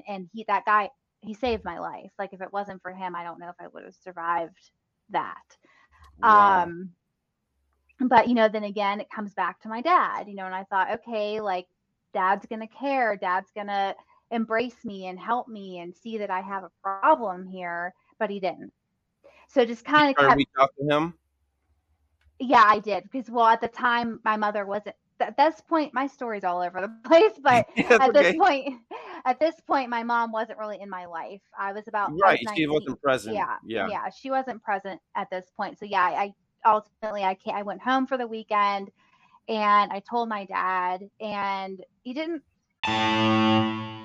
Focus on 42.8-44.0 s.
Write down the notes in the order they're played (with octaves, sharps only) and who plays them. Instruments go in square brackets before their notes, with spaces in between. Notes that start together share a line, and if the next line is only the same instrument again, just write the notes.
[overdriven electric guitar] A2 A5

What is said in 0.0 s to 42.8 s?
And he, that guy, he saved my life. Like if it wasn't for him, I don't know if I would have survived that. Wow. Um, but you know, then again, it comes back to my dad, you know, and I thought, okay, like dad's gonna care, dad's gonna embrace me and help me and see that I have a problem here, but he didn't. So just kind of kept. We talked to him. Yeah, I did because well, at the time my mother wasn't. At this point, my story's all over the place, but at okay. this point, at this point, my mom wasn't really in my life. I was about right. Was she wasn't present. Yeah, yeah, yeah. She wasn't present at this point. So yeah, I ultimately I I went home for the weekend, and I told my dad, and he didn't.